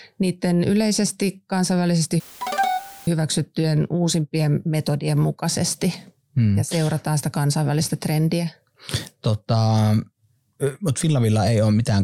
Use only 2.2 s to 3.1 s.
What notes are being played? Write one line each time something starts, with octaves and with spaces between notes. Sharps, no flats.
B5
F#5
D5
G5
F#5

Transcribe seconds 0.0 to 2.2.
niiden yleisesti kansainvälisesti